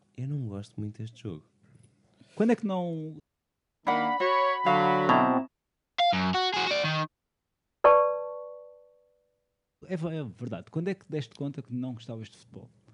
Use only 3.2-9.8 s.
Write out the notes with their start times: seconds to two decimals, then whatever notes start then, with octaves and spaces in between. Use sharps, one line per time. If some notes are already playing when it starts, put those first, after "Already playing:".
3.87 D#3 A#3 D4 F#5 B5
4.20 F#4 C#5
4.66 D3 F#3 F5
5.09 B2 C4 E4 A#5
6.00 F5
6.13 F#2
6.35 F#4
6.54 F#4 G#4
6.66 F#4 D5
6.84 D#3
7.84 B4 D5 A5 C#6